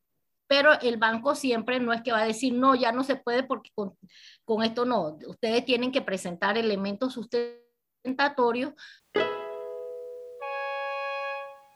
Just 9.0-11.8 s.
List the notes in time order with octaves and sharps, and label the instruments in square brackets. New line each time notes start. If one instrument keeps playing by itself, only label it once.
[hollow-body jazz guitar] G#4 B4 E5
[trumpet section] C#5 G#5